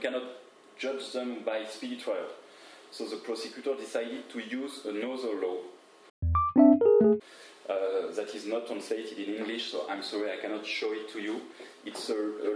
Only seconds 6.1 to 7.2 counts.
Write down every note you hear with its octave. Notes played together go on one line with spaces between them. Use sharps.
E2
D6
C4 D4 E5
G#4 A#4
A3 G#4